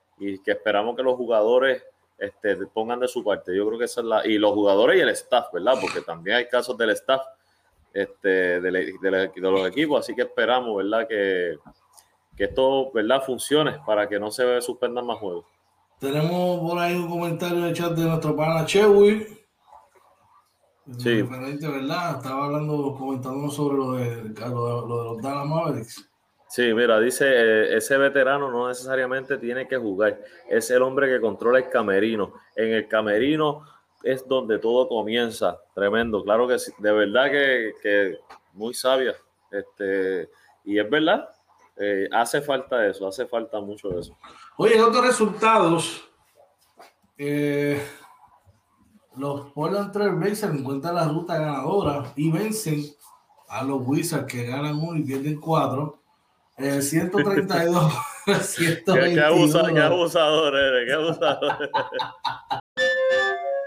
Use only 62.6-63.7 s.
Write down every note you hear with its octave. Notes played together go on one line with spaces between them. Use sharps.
C5 A6
C5
G4 A6
F5
C#5